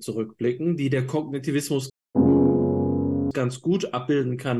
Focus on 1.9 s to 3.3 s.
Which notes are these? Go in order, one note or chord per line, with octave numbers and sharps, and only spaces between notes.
F#2 C#3 F3 G#3 B3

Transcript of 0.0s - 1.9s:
zurückblicken, die der Kognitivismus